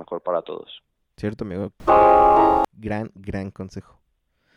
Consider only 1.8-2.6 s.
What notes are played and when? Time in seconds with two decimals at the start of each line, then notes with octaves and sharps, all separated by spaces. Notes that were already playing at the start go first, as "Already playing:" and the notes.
1.87 F3 G3 G#3 C#4
2.36 E4 A4 A#5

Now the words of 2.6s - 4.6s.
Gran, gran consejo.